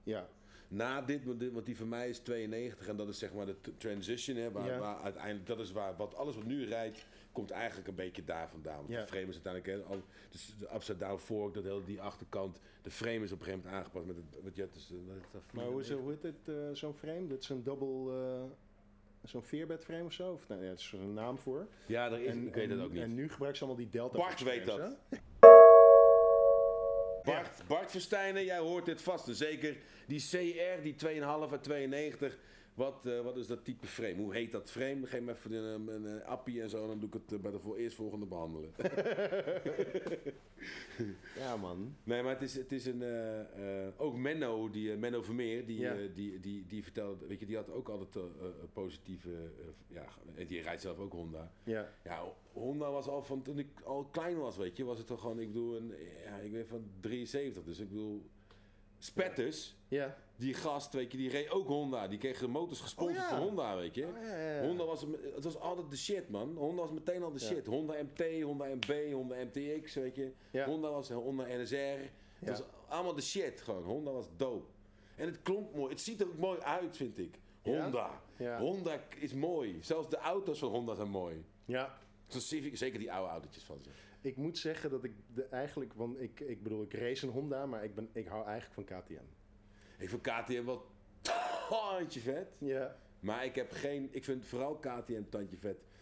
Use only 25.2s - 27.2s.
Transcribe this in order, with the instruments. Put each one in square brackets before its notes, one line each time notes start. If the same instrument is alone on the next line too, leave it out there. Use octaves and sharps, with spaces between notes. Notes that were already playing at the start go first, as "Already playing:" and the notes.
[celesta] A#4 E5 [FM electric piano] C#5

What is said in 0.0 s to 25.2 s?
Ja, Na dit, want die van mij is 92 en dat is zeg maar de transition. Hè, waar, Ja. waar uiteindelijk, dat is waar, wat alles wat nu rijdt, komt eigenlijk een beetje daar vandaan. Want Ja. de frame is uiteindelijk, hè, al, dus de upside down fork, dat hele, die achterkant, de frame is op een gegeven moment aangepast met het, je hebt, dus, eh, maar hoe, is, hoe heet het, eh, zo'n frame? Dat is een double, eh, zo'n veerbed frame of zo? Of, nou, ja, is er een naam voor. Ja, er is, ik weet het ook niet. En nu gebruiken ze allemaal die delta Bart weet dat. hè?